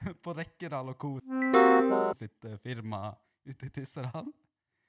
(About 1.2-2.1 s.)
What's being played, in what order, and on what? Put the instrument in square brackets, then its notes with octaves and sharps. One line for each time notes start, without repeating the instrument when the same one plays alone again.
[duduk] C4
[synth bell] B6
[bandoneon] A#3 F#4 [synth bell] G4 A#4 E6
[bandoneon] F#3 G#3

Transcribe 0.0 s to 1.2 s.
på Rekkedal og Co.